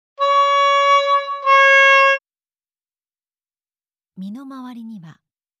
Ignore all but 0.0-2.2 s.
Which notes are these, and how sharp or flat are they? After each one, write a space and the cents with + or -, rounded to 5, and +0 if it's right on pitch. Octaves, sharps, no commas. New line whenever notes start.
C#5 +25
C#5 -25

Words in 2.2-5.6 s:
身の回りには